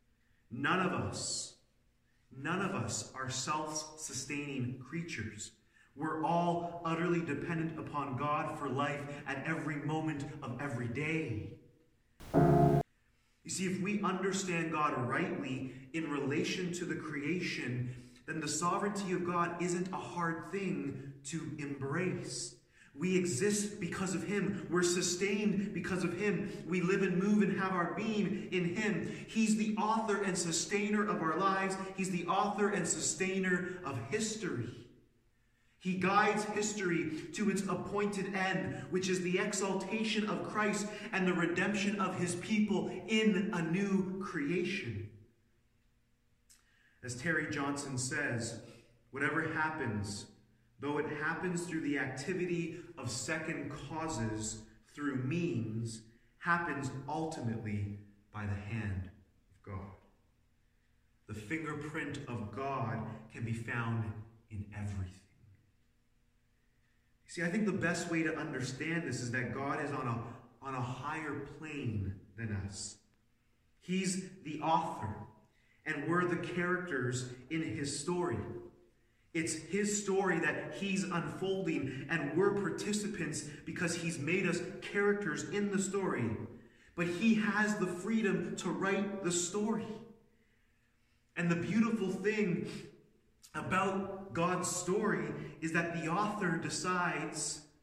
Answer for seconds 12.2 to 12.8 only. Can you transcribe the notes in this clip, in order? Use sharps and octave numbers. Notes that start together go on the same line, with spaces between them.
D2 C#3 F3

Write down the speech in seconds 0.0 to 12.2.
None of us, none of us are self sustaining creatures. We're all utterly dependent upon God for life at every moment of every day.